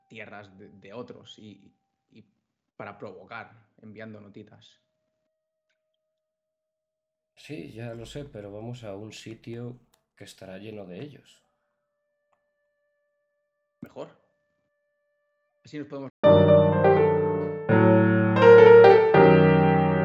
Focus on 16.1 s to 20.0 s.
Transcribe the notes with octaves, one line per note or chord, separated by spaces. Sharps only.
G2 D#3 F#3 D5
D5
C5
G4
A4
A2 F#3
C5
A#4
A4
A#4
G4
A4
F#2 D#3 F#3 G4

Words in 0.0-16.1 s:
tierras de, de otros y, y, para provocar enviando notitas. Sí, ya lo sé, pero vamos a un sitio que estará lleno de ellos. Mejor. Así nos podemos